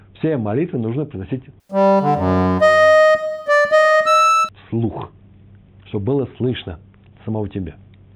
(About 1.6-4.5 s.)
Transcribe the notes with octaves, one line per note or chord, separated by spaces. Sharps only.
G3
D3
F#2
D#5
D5
D#5
E6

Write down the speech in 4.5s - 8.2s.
вслух, чтобы было слышно самого тебя.